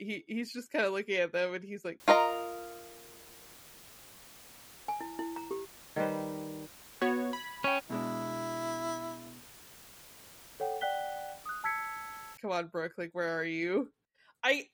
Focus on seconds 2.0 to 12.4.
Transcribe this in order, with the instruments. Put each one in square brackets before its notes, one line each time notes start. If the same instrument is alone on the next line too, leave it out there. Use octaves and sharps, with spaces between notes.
[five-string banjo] F4 A#4 D#5 A#5
[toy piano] G#5
E4
E4
A#5
G4
[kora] D#3 G3 B4 C5
[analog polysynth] B3 F#4 C#5 [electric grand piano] G#6
[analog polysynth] B5
[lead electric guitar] C#4 [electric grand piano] C#5 G5
[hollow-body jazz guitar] B2 G#3 D4 [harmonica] E4
[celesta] A4 C#5 F#5 G5
D5 F#5 G5 F#6 B6 G7
D#6 F#6
A5 E6 G#6 B6 C#7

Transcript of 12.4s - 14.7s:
"Come on, Brooke, like where are you?" I